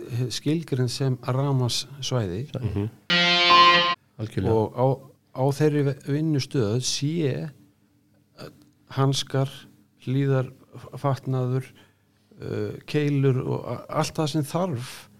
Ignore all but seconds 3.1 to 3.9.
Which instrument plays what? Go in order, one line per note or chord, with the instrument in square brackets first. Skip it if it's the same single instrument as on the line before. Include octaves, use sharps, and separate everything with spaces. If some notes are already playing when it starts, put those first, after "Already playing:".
Already playing: [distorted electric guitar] F3
[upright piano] C6